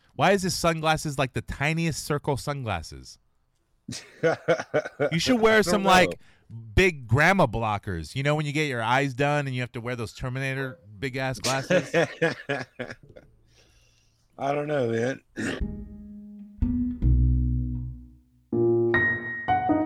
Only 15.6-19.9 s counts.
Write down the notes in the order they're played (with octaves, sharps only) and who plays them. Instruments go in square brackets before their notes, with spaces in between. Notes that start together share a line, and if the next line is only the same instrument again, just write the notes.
[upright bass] G#3
B3
B1
[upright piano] A#2
A#6
F#5
D#4